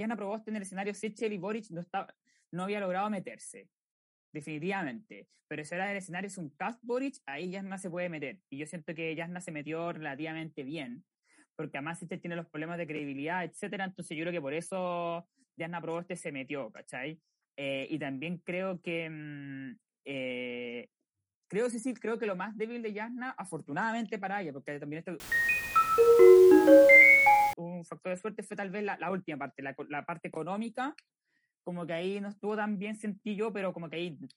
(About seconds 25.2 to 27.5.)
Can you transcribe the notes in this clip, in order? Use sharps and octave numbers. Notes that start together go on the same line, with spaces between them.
A#6
D#7
E6
A#4
F#4
D#4
C#5
C7
C#7
G#5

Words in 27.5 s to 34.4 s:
un factor de suerte, fue tal vez la, última parte, la, parte económica, como que ahí no estuvo tan bien sentido, pero como que ahí,